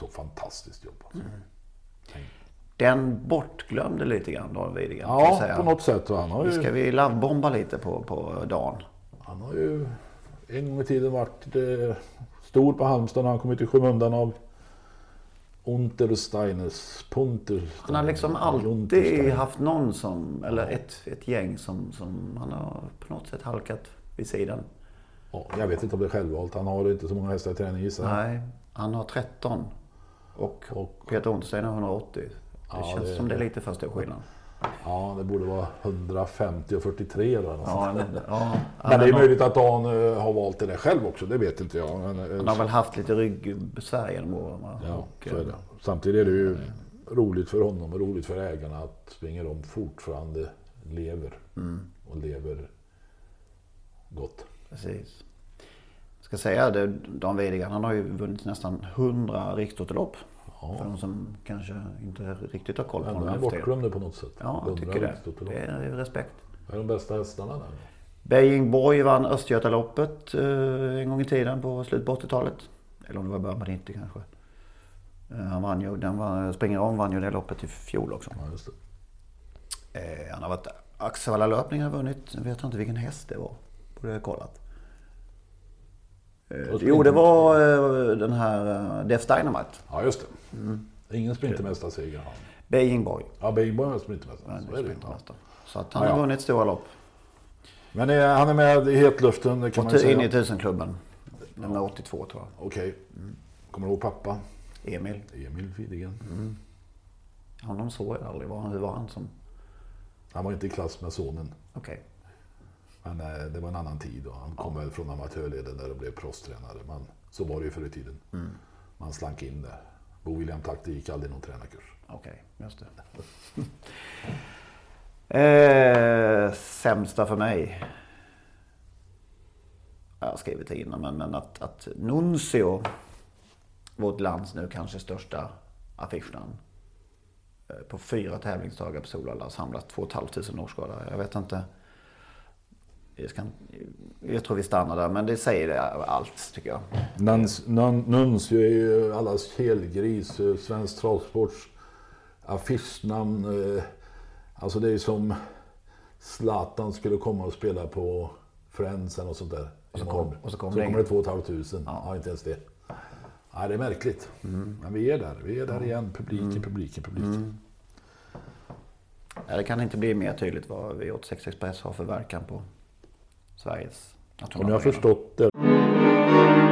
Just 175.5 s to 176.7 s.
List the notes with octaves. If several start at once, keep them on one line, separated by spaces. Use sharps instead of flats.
D3 F3 G#3 B3
D#3 G#3 B3 D4
D#3 G#3 D4 F#4 A#4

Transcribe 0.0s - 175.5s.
så fantastiskt jobb. Alltså. Tänk. Den bortglömde lite grann Dan Widegren. Ja, på något sätt. Han har, Ska ju, vi lovebomba lite på, på Dan? han har ju en gång i tiden varit eh, stor på Halmstad när han kommit i skymundan av Untersteines. Puntersteiner. Han har liksom alltid Untersteiner. haft någon som, eller ett, ett gäng som, som han har på något sätt halkat vid sidan. Ja, jag vet inte om det är självvalt. Han har inte så många hästar i träning gissar jag. Nej, han har 13. Och, Och- Peter Unterstein har 180. Det Ja, känns det- som det är lite för stor skillnad. Ja, det borde vara 150 och 43 då. eller något Ja, sånt. men, ja, Men det är möjligt att han eh, har valt det där själv också. Det vet inte jag. Men, eh, han har väl haft lite ryggbesvär genom åren. ja, Och, så är eh, det. Samtidigt är det ju roligt för honom och roligt för ägarna att springer om fortfarande lever. Mm. Och lever gott. Precis. Jag ska säga det, Dan Widegren, han har ju vunnit nästan 100 rikstotelopp. För de som kanske inte riktigt har koll på honom han tiden. bortglömde på något sätt. Ja, jag tycker det. Det är respekt. Vad är de bästa hästarna där? Beijingborg vann Östgötaloppet eh, en gång i tiden på slutet på 80-talet. Eller om det var början på 90 kanske. Eh, han vann ju, den var, springer om vann ju det loppet i fjol också. Ja. Eh, han har varit Axevalla löpning har vunnit. Jag vet inte vilken häst det var. Borde jag ha kollat. Eh, jo, det var eh, den här eh, Death Dynamite. Ja, just det. Är Ingen sprintermästarseger han. Beijingborg. Ja, Bejborg är sprintermästare. är sprintermästare. Så att han Ja, har vunnit stora lopp. Men eh, han är med i hetluften, det kan man ju in i säga. tusenklubben. Nummer 82 tror jag. Okej. Kommer du ihåg pappa? Emil. Emil Widegren. Honom såg jag aldrig. Var- Hur var han som... Han var inte i klass med sonen. Okej. Men eh, det var en annan tid och han kom väl från amatörleden där och blev proffstränare. Men så var det ju förr i tiden. Man slank in där. Bo William Takter gick aldrig någon tränarkurs. Okej, just det. eh, sämsta för mig. Jag har skrivit det innan, men, men att, att Nuncio, vårt lands nu kanske största affischnamn. eh, På fyra tävlingsdagar på Solvalla samlat 2 500 årsskådare. Jag vet inte. Jag, ska, jag tror vi stannar där, men det säger det allt tycker jag. Nuns, Nuncio är ju allas helgris. eh, Svensk travsports affischnamn. eh, Alltså det är som Zlatan skulle komma och spela på Friends eller något sånt där. Och så kom- och så kom så det kommer det 2 500. Ja. Ja. inte ens det. Ja, det är märkligt. Men vi är där. Vi är där igen. Publiken, publiken, publiken. Ja, det kan inte bli mer tydligt vad V86 Express har för verkan på Sveriges Om jag har förstått det